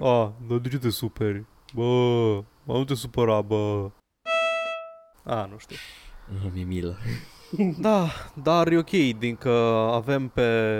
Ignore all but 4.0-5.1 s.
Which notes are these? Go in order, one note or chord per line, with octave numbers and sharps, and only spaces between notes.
E5